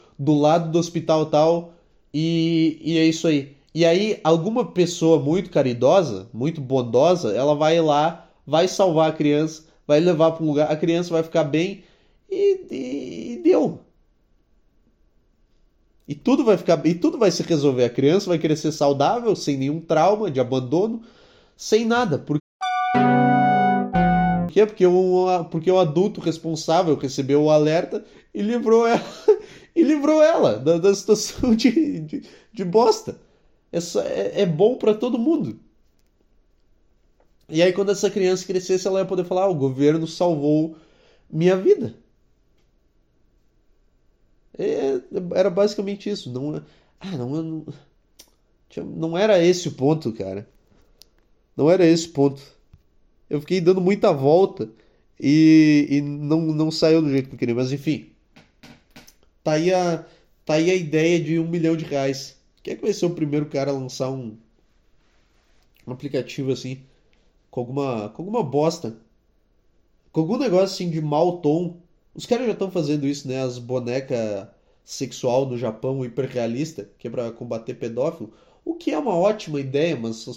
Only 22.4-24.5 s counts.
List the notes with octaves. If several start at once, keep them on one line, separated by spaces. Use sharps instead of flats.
F#5 D6
C#3 G3 B3
G#1 F3 F#5